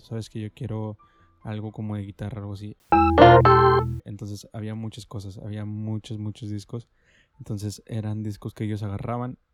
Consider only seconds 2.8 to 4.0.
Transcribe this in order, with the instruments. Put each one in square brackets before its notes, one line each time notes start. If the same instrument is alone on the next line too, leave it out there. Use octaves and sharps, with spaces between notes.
[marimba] E2 [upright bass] G#3 [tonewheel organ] E6
[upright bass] B2 G#3 [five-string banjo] D4 F4 [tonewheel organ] A#4 C5
[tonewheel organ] G4 C6 [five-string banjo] A4